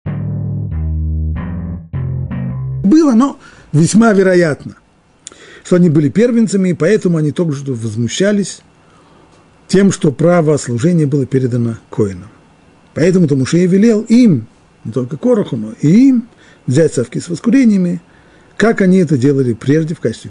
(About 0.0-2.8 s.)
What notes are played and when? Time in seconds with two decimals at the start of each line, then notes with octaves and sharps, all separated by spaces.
0.06 G#2 D3 F#3 G3
0.71 D#2
1.35 E1 E2 G2 F#3
1.93 C2 F2 C3
2.30 C3 F#3 A#3
2.49 C2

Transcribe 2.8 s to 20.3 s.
было, но весьма вероятно, что они были первенцами, и поэтому они только что возмущались тем, что право служения было передано Коинам. Поэтому-то Мушей велел им, не только Короху, но и им, взять совки с воскурениями, как они это делали прежде в качестве